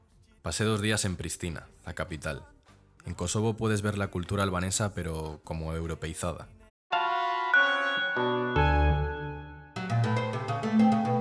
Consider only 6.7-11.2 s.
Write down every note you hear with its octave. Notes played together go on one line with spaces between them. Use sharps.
F4 F#4 F5 A5 B5
C4 C#4 C#5 F#6
B2 D4
D2 A4 G#5
F#3
A#2
A2
C5
C3
C#3
A3
C4
C#3
B2